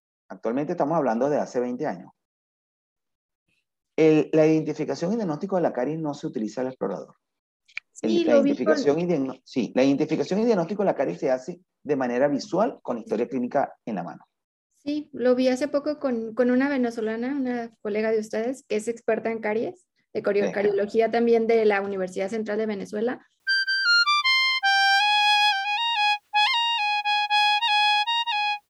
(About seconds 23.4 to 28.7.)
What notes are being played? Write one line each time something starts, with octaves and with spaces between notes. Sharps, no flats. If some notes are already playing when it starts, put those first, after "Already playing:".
G6
G6
F6
D6
C6
G5
G#5
G5
G#5
A#5
G#5
G#5
C6
A#5
G#5
G#5
G#5
A#5
G#5
A#5
A#5
G#5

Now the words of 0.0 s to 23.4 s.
actualmente estamos hablando de hace 20 años, la identificación y diagnóstico de la caries no se utiliza el explorador. Sí, la, identificación y sí, la identificación y diagnóstico de la caries se hace de manera visual con historia clínica en la mano. Sí, lo vi hace poco con, una venezolana, una colega de ustedes, que es experta en caries, de cariología también de la Universidad Central de Venezuela.